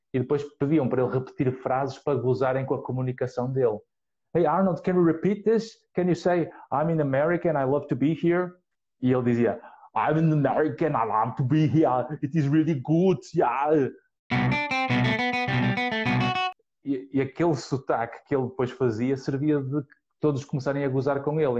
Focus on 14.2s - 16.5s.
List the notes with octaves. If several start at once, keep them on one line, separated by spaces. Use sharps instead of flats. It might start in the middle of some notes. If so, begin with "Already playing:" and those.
C2 B2 B3
D4
C4
C2 B2 B3
A3
B3
B3
C2 G3
B2
G3
B3
A3
C2 B2 B3
F#4
F#4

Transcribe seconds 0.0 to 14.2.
e depois pediam para ele repetir frases para gozarem com a comunicação dele. Hey Arnold, can you repeat this? Can you say I'm in America and I love to be here? E ele dizia, I'm an American, I love to be here, it is really good, yeah.